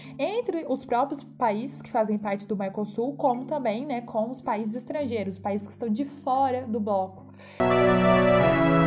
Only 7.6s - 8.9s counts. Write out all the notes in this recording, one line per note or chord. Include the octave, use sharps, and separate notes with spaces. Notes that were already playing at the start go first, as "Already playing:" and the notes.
Already playing: B2 F#3 E5
D5
D5
C#3 E3 E5